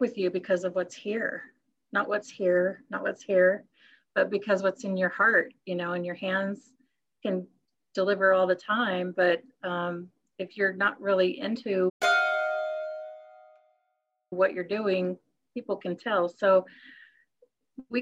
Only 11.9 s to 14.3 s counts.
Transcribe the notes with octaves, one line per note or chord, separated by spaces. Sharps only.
D#5 F5 F#5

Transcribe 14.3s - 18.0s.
what you're doing, people can tell. So we